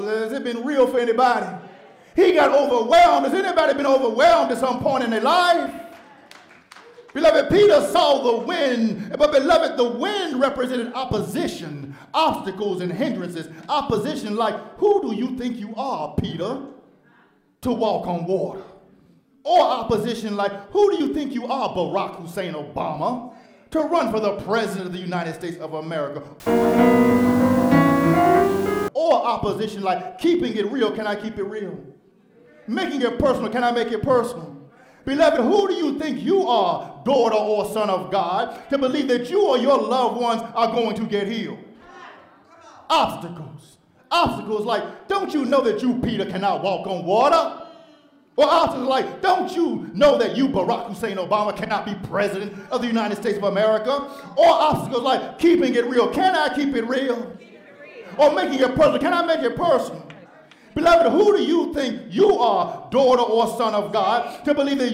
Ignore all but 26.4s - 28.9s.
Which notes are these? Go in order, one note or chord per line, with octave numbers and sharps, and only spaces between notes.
B1 A#3
B1
A#3
B1 B3
A#2
G2
G#1
G2 C4
G#1
E3 C#4
E2
E2 E4
F4
E2
F#4
G1 G4
G2
G#4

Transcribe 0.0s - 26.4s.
Has it been real for anybody? He got overwhelmed. Has anybody been overwhelmed at some point in their life? Beloved, Peter saw the wind, but beloved, the wind represented opposition, obstacles, and hindrances. Opposition, like, who do you think you are, Peter, to walk on water? Or opposition, like, who do you think you are, Barack Hussein Obama, to run for the president of the United States of America?